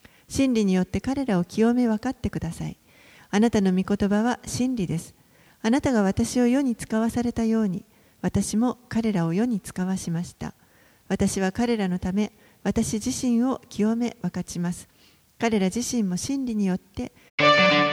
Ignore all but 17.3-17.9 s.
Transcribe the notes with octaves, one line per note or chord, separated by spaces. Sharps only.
D3 D5
F#3
D3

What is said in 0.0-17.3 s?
真理によって彼らを清め分かってくださいあなたの御言葉は真理ですあなたが私を世に使わされたように私も彼らを世に使わしました私は彼らのため私自身を清め分かちます彼ら自身も真理によって